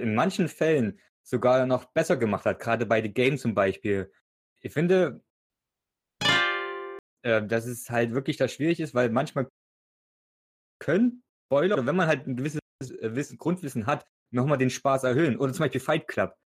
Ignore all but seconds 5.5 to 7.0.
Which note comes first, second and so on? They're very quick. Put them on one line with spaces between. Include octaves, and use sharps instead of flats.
G#5 D5 F4 G4 C5